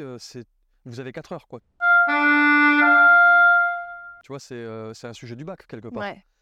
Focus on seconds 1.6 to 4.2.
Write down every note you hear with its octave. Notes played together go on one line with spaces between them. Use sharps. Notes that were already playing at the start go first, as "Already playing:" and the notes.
F5
D4
F5